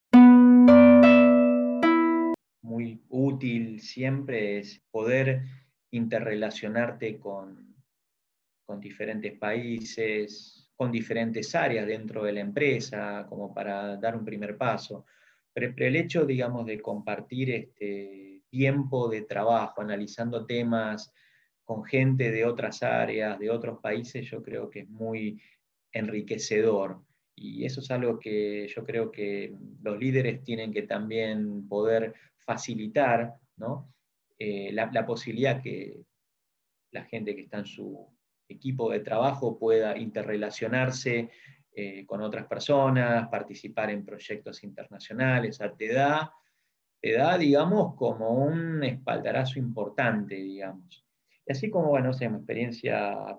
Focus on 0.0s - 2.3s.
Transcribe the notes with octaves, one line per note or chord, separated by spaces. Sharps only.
B3
D5
E5
E4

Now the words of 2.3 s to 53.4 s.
muy útil siempre es poder interrelacionarte con, con diferentes países, con diferentes áreas dentro de la empresa, como para dar un primer paso. Pero, el hecho, digamos, de compartir este tiempo de trabajo, analizando temas con gente de otras áreas, de otros países, yo creo que es muy enriquecedor. Y eso es algo que yo creo que los líderes tienen que también poder facilitar eh, la, posibilidad que la gente que está en su equipo de trabajo pueda interrelacionarse eh, con otras personas, participar en proyectos internacionales, te da, te da, digamos, como un espaldarazo importante, digamos. Y así como, bueno, sé, mi experiencia